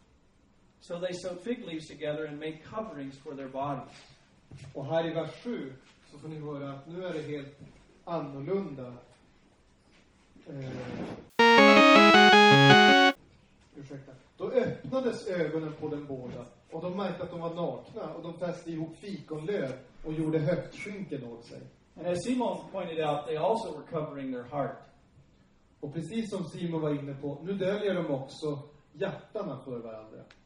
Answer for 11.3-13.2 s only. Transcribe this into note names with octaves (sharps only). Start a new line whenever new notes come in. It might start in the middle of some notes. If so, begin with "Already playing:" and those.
A#3 A#4
G#3 C#4 C#5
E5
C#4 D#4 D#5
G#3 E4 E5
G#3 F#4 F#5
G#3 G#4 G#5
C#3
G#3 F#4 F#5
C#4